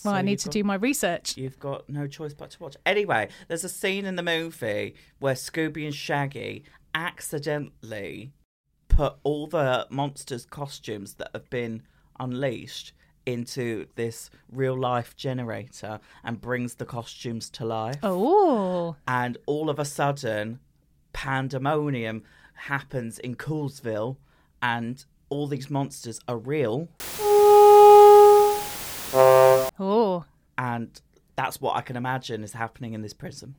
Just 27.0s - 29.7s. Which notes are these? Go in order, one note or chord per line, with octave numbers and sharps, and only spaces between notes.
G#4
C3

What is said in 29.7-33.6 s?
Oh. And that's what I can imagine is happening in this prison.